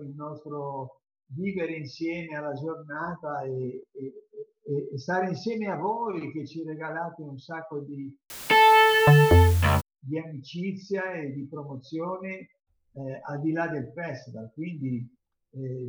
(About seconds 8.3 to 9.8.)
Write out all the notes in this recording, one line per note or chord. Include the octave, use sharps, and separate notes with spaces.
A4
D3
F2
C#2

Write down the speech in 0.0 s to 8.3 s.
il nostro vivere insieme alla giornata e, e- e- stare insieme a voi che ci regalate un sacco di,